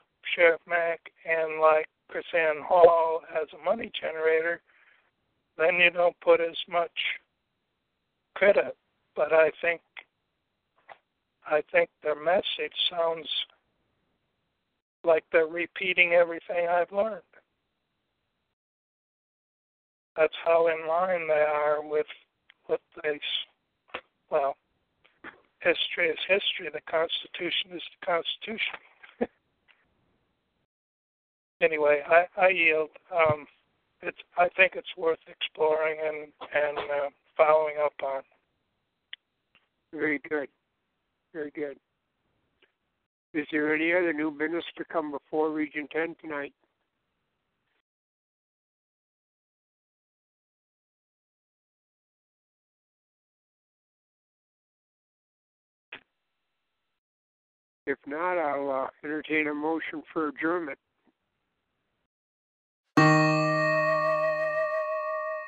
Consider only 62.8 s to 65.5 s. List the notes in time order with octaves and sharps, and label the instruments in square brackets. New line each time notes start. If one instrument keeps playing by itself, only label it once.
[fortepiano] D#3 [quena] D#5 [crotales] C#6 D6 A#6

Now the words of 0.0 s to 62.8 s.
Sheriff Mack and like KrisAnne Hall as a money generator, then you don't put as much credit. But I think I think their message sounds like they're repeating everything I've learned. That's how in line they are with with this. Well, history is history. The Constitution is the Constitution. anyway, I, I yield. Um, it's I think it's worth exploring and and uh, following up on. Very good. Very good. Is there any other new business to come before Region 10 tonight? If not, I'll uh, entertain a motion for adjournment.